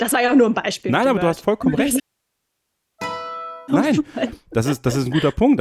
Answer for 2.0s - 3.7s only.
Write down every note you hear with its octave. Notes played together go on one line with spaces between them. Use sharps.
B4 E5 B5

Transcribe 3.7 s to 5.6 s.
Nein, das ist, das ist ein guter Punkt.